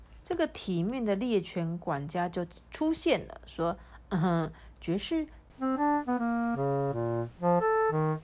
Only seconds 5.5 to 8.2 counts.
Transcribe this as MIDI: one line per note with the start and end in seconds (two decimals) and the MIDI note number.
5.60 5.74 60
5.77 5.98 62
6.07 6.16 59
6.19 6.55 58
6.56 6.91 49
6.93 7.22 46
7.41 7.58 53
7.61 7.91 69
7.92 8.13 51